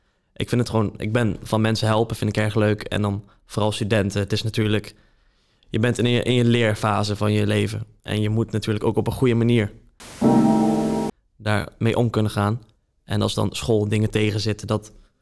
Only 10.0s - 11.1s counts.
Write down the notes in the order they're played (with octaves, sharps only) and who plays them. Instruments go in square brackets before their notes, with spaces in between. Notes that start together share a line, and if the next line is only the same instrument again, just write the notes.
[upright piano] C2 C3 D#3 A3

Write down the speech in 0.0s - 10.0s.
Ik vind het gewoon, ik ben van mensen helpen, vind ik erg leuk. En dan vooral studenten. Het is natuurlijk je bent in je, in je leerfase van je leven. En je moet natuurlijk ook op een goede manier